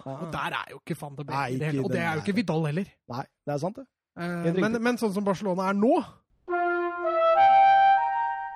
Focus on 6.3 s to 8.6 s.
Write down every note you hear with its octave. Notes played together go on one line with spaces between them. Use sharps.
F4
E5
G5
A#5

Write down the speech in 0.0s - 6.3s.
Ja. Og der er jo ikke van de Beek. i det hele- Og det er jo ikke Vidal heller. Nei, det er sant, det. Eh, men, men sånn som Barcelona er nå,